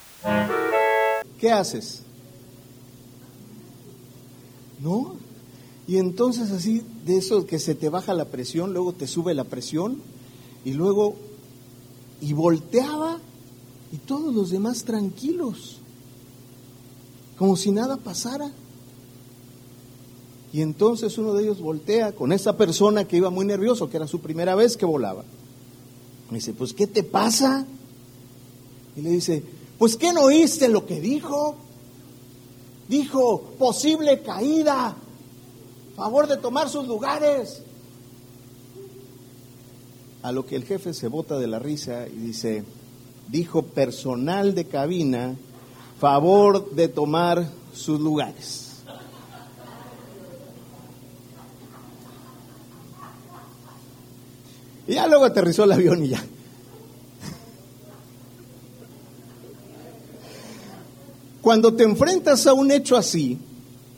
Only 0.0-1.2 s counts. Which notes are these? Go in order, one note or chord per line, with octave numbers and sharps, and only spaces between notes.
D2 G#2 C3 F3 G#3
E4 F#4 G4 A4 A#4
A4 C#5 E5